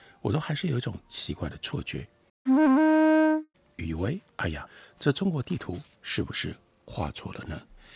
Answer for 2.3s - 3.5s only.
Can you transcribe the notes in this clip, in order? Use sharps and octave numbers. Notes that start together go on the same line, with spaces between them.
C4
D#4
C4
D#4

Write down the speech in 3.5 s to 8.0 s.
以为，哎呀，这中国地图是不是画错了呢？